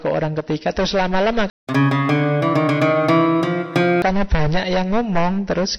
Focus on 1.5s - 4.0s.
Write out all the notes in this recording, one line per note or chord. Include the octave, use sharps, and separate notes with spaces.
C3
C#3
C#3
D3
E3
D#3
D3
D#3
E3
F3
F3